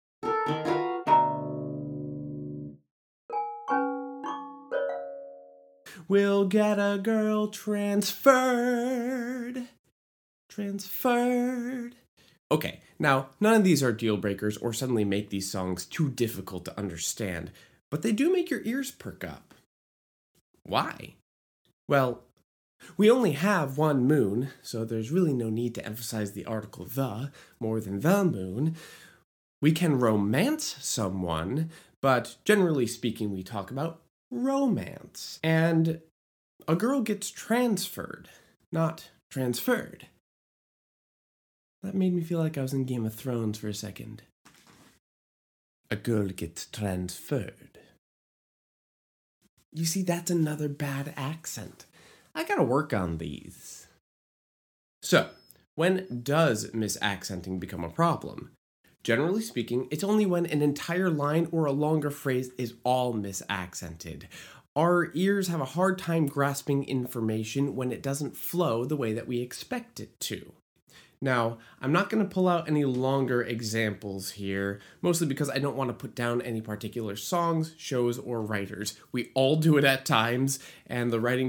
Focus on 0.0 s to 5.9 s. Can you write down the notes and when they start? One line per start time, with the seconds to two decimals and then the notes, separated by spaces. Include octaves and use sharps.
0.23 A4 A#4
0.46 D#3 A#4
0.65 F4 F#4 B4 F5
1.07 D2 B2 E5 A#5
3.30 A#4 G#5
3.68 C#4 B4 G#5 C#6
4.24 D#4 C#6 D6
4.72 A#4 C5 C#5 D#5
4.89 F5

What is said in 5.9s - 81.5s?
We'll get a girl transferred. Transferred. Okay, Now, none of these are deal breakers or suddenly make these songs too difficult to understand, but they do make your ears perk up. Why? Well, we only have one moon, so there's really no need to emphasize the article the more than the moon. We can romance someone, but generally speaking, we talk about romance. And a girl gets transferred, not transferred. That made me feel like I was in Game of Thrones for a second. A girl gets transferred. You see, that's another bad accent. I gotta work on these. So, when does misaccenting become a problem? Generally speaking, it's only when an entire line or a longer phrase is all misaccented. Our ears have a hard time grasping information when it doesn't flow the way that we expect it to. Now, I'm not going to pull out any longer examples here, mostly because I don't want to put down any particular songs, shows, or writers. We all do it at times, and the writing